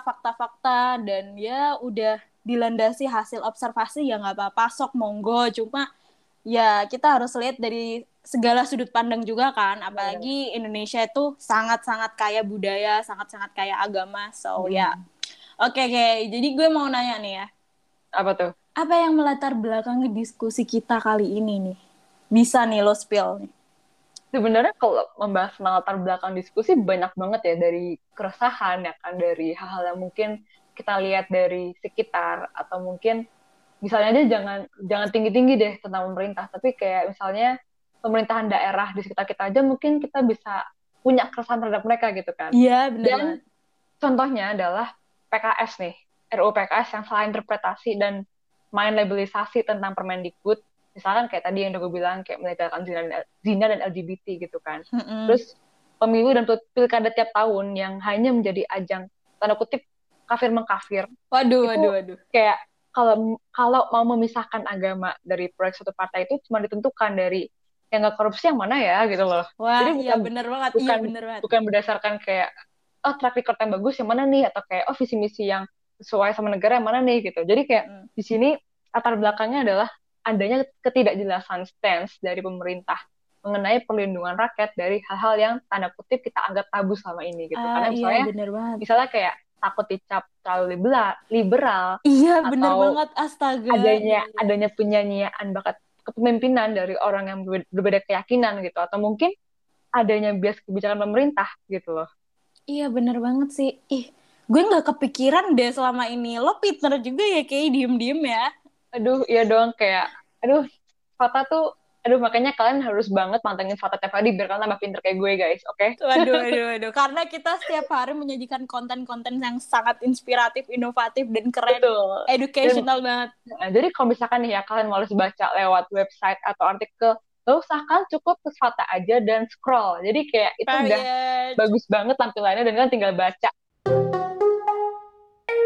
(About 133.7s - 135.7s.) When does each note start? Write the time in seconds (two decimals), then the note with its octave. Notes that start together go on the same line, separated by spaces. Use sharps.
133.86 E2 B2 G3 C4 G4
134.13 F#4
134.41 G#4
134.68 G#4
135.49 A#4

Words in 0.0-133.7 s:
fakta-fakta dan ya udah dilandasi hasil observasi ya nggak apa-apa, sok monggo. Cuma ya kita harus lihat dari segala sudut pandang juga kan, apalagi Indonesia itu sangat-sangat kaya budaya, sangat-sangat kaya agama. So Hmm. ya, oke oke. Jadi gue mau nanya nih ya, Apa tuh? apa yang melatar belakangi diskusi kita kali ini nih? Bisa nih lo spill nih. sebenarnya kalau membahas tentang latar belakang diskusi banyak banget ya dari keresahan ya kan dari hal-hal yang mungkin kita lihat dari sekitar atau mungkin misalnya aja jangan jangan tinggi-tinggi deh tentang pemerintah tapi kayak misalnya pemerintahan daerah di sekitar kita aja mungkin kita bisa punya keresahan terhadap mereka gitu kan Iya benar Dan- contohnya adalah PKS nih RUU PKS yang salah interpretasi dan main labelisasi tentang Permendikbud misalkan kayak tadi yang udah gue bilang kayak melegalkan zina dan, zina dan LGBT gitu kan Mm-mm. terus pemilu dan pil- pilkada tiap tahun yang hanya menjadi ajang tanda kutip kafir mengkafir waduh waduh waduh. kayak kalau kalau mau memisahkan agama dari proyek suatu partai itu cuma ditentukan dari yang nggak korupsi yang mana ya gitu loh Wah, Jadi iya bukan- bener banget. iya bukan- bener banget. bukan berdasarkan kayak oh track record yang bagus yang mana nih atau kayak oh visi misi yang sesuai sama negara yang mana nih gitu jadi kayak Mm. di sini latar belakangnya adalah adanya ketidakjelasan stance dari pemerintah mengenai perlindungan rakyat dari hal-hal yang tanda kutip kita anggap tabu selama ini gitu Ah, karena misalnya iya bener banget. misalnya kayak takut dicap terlalu liberal, liberal Iya atau banget astaga. adanya adanya penyanyian bakat kepemimpinan dari orang yang berbeda, keyakinan gitu atau mungkin adanya bias kebijakan pemerintah gitu loh Iya bener banget sih. Ih, gue nggak kepikiran deh selama ini. Lo Peter juga ya kayak diem-diem ya. aduh iya doang kayak aduh Fata tuh aduh makanya kalian harus banget mantengin Fata tiap hari biar kalian tambah pinter kayak gue guys oke Waduh, waduh, waduh. Karena kita setiap hari menyajikan konten-konten yang sangat inspiratif, inovatif, dan keren. betul Educational banget. Nah, jadi kalau misalkan nih ya kalian males baca lewat website atau artikel gak usah kan cukup ke Fata aja dan scroll jadi kayak itu udah Period. bagus banget tampilannya dan kalian tinggal baca